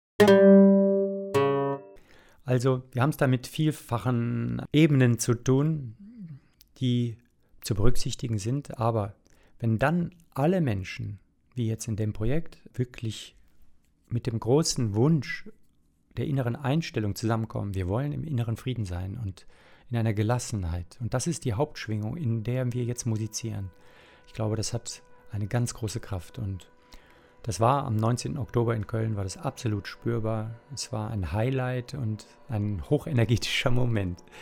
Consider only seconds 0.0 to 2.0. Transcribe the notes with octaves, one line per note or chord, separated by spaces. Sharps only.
G#3
G3
C#3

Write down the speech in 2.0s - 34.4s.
Also wir haben es da mit vielfachen Ebenen zu tun, die zu berücksichtigen sind. Aber wenn dann alle Menschen, wie jetzt in dem Projekt, wirklich mit dem großen Wunsch der inneren Einstellung zusammenkommen, wir wollen im inneren Frieden sein und in einer Gelassenheit. Und das ist die Hauptschwingung, in der wir jetzt musizieren. Ich glaube, das hat eine ganz große Kraft und das war am 19. Oktober in Köln, war das absolut spürbar. Es war ein Highlight und ein hochenergetischer Moment,